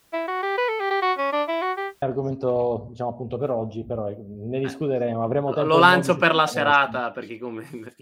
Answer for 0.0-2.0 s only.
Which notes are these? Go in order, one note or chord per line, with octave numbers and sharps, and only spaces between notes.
E4
F#4
G4
B4
A4
G4
G4
F#4
C#4
D4
E4
F#4
G4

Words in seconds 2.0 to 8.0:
argomento, diciamo appunto per oggi, però eh, ne discuteremo. Avremo tempo lo lancio per la serata perché come